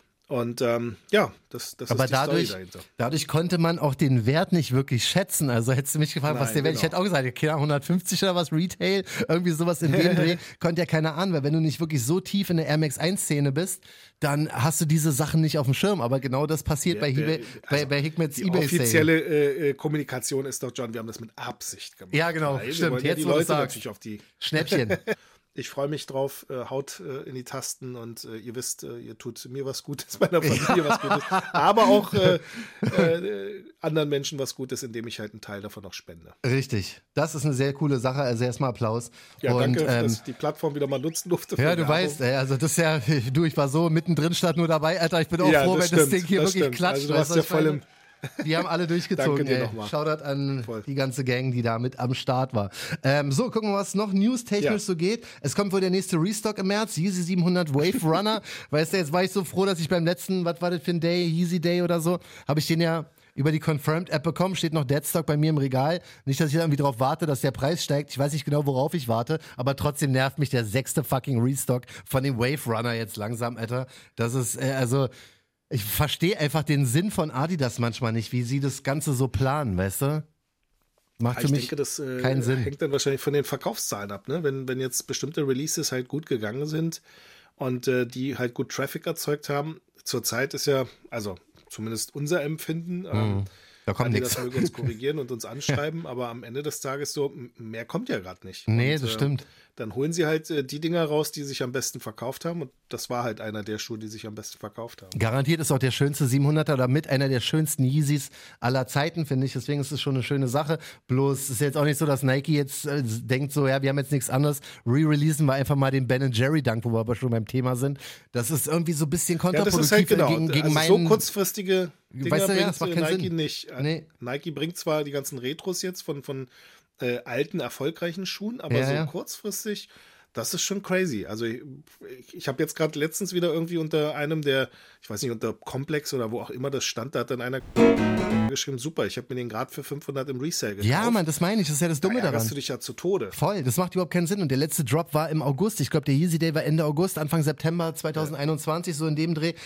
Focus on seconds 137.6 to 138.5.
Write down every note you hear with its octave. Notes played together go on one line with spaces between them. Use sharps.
F#3 A#3 B3 C#4 E4
A2 F#3 D#4
F#3 G#3
A2 E3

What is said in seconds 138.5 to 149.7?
geschrieben, super, ich habe mir den gerade für 500 im Resale gekauft. ja, Mann, das meine ich. Das ist ja das Dumme da daran. du dich ja zu Tode. Voll, das macht überhaupt keinen Sinn. Und der letzte Drop war im August. Ich glaube, der Yeezy Day war Ende August, Anfang September 2021, so in dem Dreh.